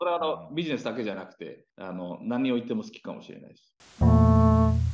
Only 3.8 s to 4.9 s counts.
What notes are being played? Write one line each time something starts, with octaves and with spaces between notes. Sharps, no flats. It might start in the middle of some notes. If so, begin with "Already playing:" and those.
E2 A#2 A3